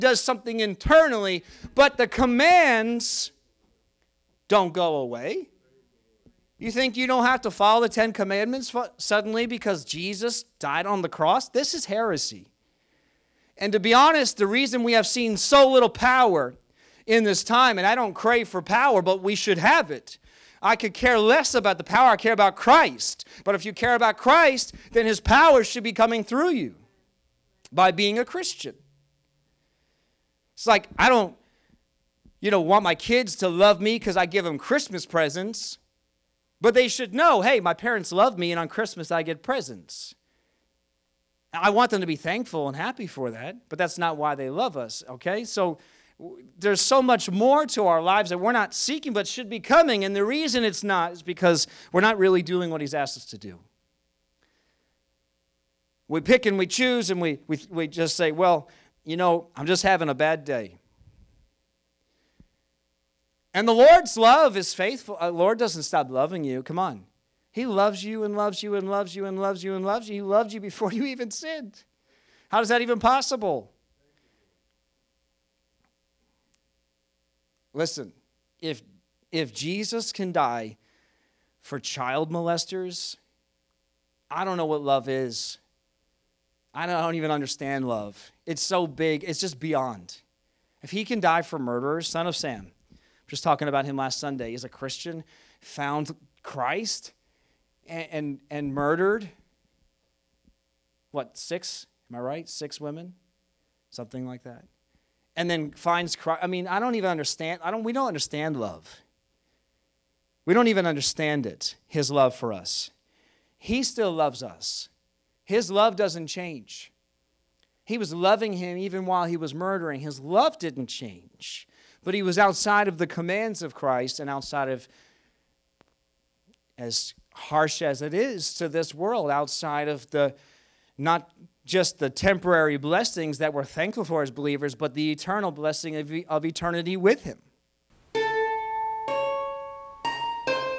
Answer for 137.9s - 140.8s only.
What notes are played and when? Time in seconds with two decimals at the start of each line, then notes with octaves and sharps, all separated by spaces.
138.15 A4
139.08 C#5
140.05 A#5
140.47 C5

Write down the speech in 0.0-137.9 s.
does something internally, but the commands don't go away. You think you don't have to follow the Ten Commandments suddenly because Jesus died on the cross? This is heresy. And to be honest, the reason we have seen so little power in this time, and I don't crave for power, but we should have it. I could care less about the power, I care about Christ. But if you care about Christ, then his power should be coming through you by being a Christian. It's like, I don't, you know, want my kids to love me because I give them Christmas presents, but they should know hey, my parents love me, and on Christmas I get presents. I want them to be thankful and happy for that, but that's not why they love us, okay? So there's so much more to our lives that we're not seeking but should be coming. And the reason it's not is because we're not really doing what He's asked us to do. We pick and we choose and we, we, we just say, well, you know, I'm just having a bad day. And the Lord's love is faithful. The uh, Lord doesn't stop loving you. Come on. He loves you and loves you and loves you and loves you and loves you. He loved you before you even sinned. How is that even possible? Listen, if, if Jesus can die for child molesters, I don't know what love is. I don't, I don't even understand love. It's so big, it's just beyond. If he can die for murderers, son of Sam, just talking about him last Sunday, he's a Christian, found Christ and, and, and murdered, what, six? Am I right? Six women? Something like that and then finds Christ. I mean, I don't even understand. I don't, we don't understand love. We don't even understand it, his love for us. He still loves us. His love doesn't change. He was loving him even while he was murdering. His love didn't change. But he was outside of the commands of Christ and outside of, as harsh as it is to this world, outside of the not just the temporary blessings that we're thankful for as believers, but the eternal blessing of, of eternity with Him.